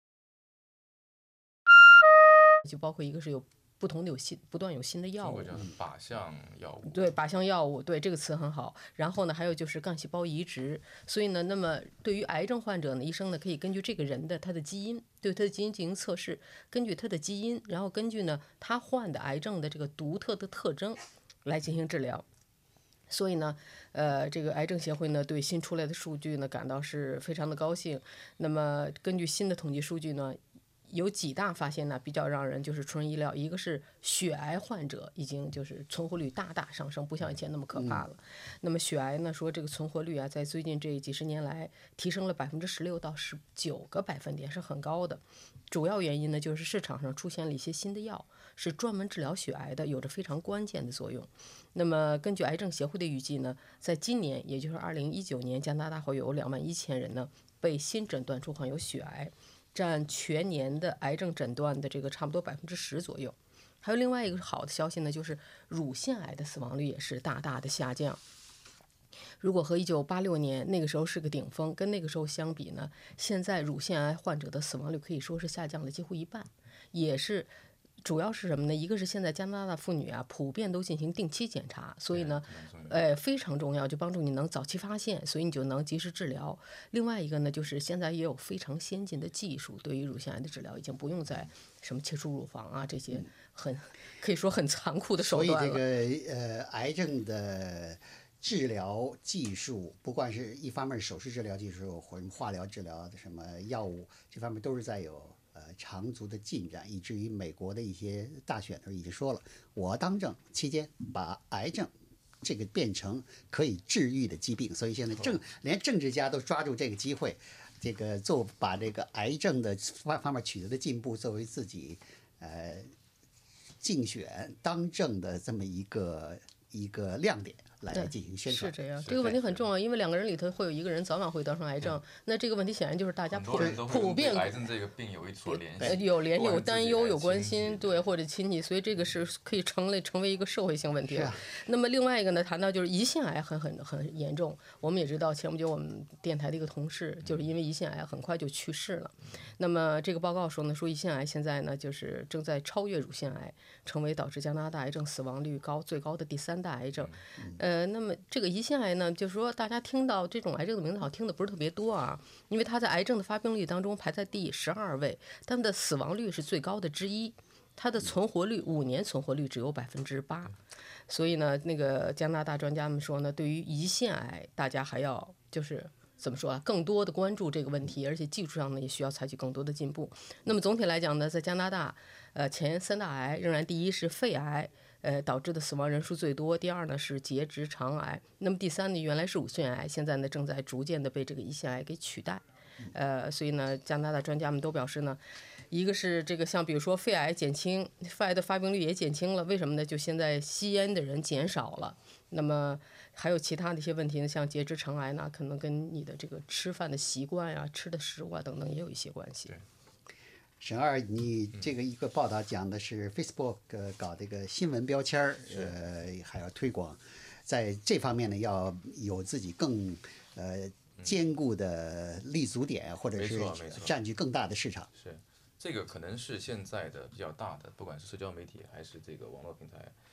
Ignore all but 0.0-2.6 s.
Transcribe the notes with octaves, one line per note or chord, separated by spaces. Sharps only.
F6
D#5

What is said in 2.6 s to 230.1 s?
就包括一个是有不同的有新不断有新的药物靶向药物。对靶向药物，对这个词很好。然后呢，还有就是干细胞移植。所以呢，那么对于癌症患者呢，医生呢可以根据这个人的他的基因，对他的基因进行测试，根据他的基因，然后根据呢他患的癌症的这个独特的特征来进行治疗。所以呢，呃，这个癌症协会呢对新出来的数据呢感到是非常的高兴。那么根据新的统计数据呢，有几大发现呢，比较让人就是出人意料。一个是血癌患者已经就是存活率大大上升，不像以前那么可怕了。那么血癌呢，说这个存活率啊，在最近这几十年来提升了百分之十六到十九个百分点，是很高的。主要原因呢，就是市场上出现了一些新的药，是专门治疗血癌的，有着非常关键的作用。那么根据癌症协会的预计呢，在今年，也就是二零一九年，加拿大会有两万一千人呢被新诊断出患有血癌。占全年的癌症诊断的这个差不多百分之十左右。还有另外一个好的消息呢，就是乳腺癌的死亡率也是大大的下降。如果和一九八六年那个时候是个顶峰，跟那个时候相比呢，现在乳腺癌患者的死亡率可以说是下降了几乎一半，也是。主要是什么呢？一个是现在加拿大妇女啊，普遍都进行定期检查，所以呢，呃，非常重要，就帮助你能早期发现，所以你就能及时治疗。另外一个呢，就是现在也有非常先进的技术，对于乳腺癌的治疗已经不用再什么切除乳房啊这些很可以说很残酷的手段所以这。个呃，癌症的治疗技术，不管是一方面手术治疗技术，或者化疗治疗的什么药物，这方面都是在有呃长足的进展，以至于美国的一些大选的时候已经说了，我当政期间把癌症。这个变成可以治愈的疾病，所以现在政连政治家都抓住这个机会，这个做把这个癌症的方方面取得的进步作为自己呃竞选当政的这么一个一个亮点来对进行宣传。是这样，这个问题很重要，因为两个人里头会有一个人早晚会得上癌症，那这个问题显然就是大家普普遍癌症这个病有一所联呃系，有联系有担忧、有关心，对或者亲戚，所以这个是可以成为成为一个社会性问题了。那么另外一个呢，谈到就是胰腺癌很很很严重，我们也知道前不久我们电台的一个同事就是因为胰腺癌很快就去世了。那么这个报告说呢，说胰腺癌现在呢就是正在超越乳腺癌，成为导致加拿大癌症死亡率高最高的第三大癌症。呃，呃那么这个胰腺癌呢，就是说大家听到这种癌症的名字好像听的不是特别多啊，因为它在癌症的发病率当中排在第十二位，但它的死亡率是最高的之一。它的存活率五年存活率只有百分之八，所以呢，那个加拿大专家们说呢，对于胰腺癌，大家还要就是怎么说啊，更多的关注这个问题，而且技术上呢也需要采取更多的进步。那么总体来讲呢，在加拿大，呃，前三大癌仍然第一是肺癌，呃，导致的死亡人数最多；第二呢是结直肠癌，那么第三呢原来是乳腺癌，现在呢正在逐渐的被这个胰腺癌给取代。呃，所以呢，加拿大专家们都表示呢，一个是这个像比如说肺癌减轻，肺癌的发病率也减轻了，为什么呢？就现在吸烟的人减少了，那么还有其他的一些问题呢，像结直肠癌呢，可能跟你的这个吃饭的习惯呀、吃的食物啊等等也有一些关系。沈二，你这个一个报道讲的是 Facebook 呃搞这个新闻标签儿，呃，还要推广，在这方面呢要有自己更呃坚固的立足点，或者是占据更大的市场。是，这个可能是现在的比较大的，不管是社交媒体还是这个网络平台，